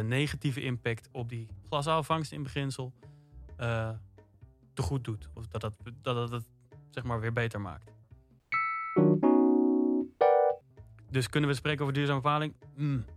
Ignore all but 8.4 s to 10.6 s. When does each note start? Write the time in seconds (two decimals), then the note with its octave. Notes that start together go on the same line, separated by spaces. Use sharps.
8.52 E6 B6 C#7
8.96 D#3 F#3 D4 F4 F#4
9.23 B3 C#4 D#4 F#4
10.21 A#4 B4 D5 F#5 G5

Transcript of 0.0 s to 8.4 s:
negatieve impact op die glasaalvangst in beginsel eh, te goed doet. Of dat dat, dat, dat het zeg maar, weer beter maakt.